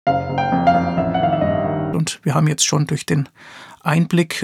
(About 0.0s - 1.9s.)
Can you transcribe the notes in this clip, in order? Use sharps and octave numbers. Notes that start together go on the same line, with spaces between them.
F#1 F5
F#1
G5
F2
F5
F2
A1 E5
F#5
D#3 F5
E5
G2 D#5
D#3